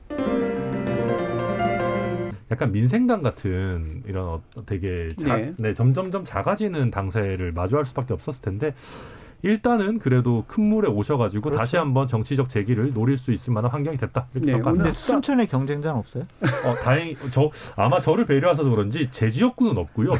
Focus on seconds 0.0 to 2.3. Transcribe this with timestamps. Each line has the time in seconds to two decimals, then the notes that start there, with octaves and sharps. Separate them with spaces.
0.10 D4
0.18 C4
0.26 G3 A#3
0.41 G3
0.57 C3
0.72 G3
0.87 A#2 G3
0.98 A#3
1.03 A#2
1.08 C5
1.18 F3 D5
1.29 D5
1.33 A#2
1.39 C5
1.48 G3 D5
1.59 F5
1.65 G3
1.70 D5
1.80 A#2 C5
1.95 G3
2.11 F3